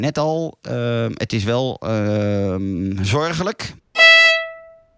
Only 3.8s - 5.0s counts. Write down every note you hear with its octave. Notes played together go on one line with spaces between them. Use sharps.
E5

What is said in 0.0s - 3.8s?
net al. ehm, het is wel ehm, zorgelijk.